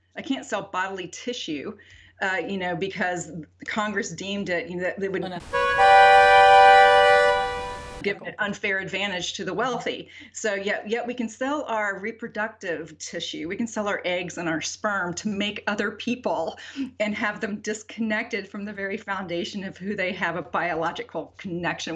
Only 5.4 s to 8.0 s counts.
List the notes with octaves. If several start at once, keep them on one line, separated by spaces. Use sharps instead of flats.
B4 C#5
B4 D5 G5 B5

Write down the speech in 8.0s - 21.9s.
give an unfair advantage to the wealthy. So yet, yet we can sell our reproductive tissue, we can sell our eggs and our sperm to make other people and have them disconnected from the very foundation of who they have a biological connection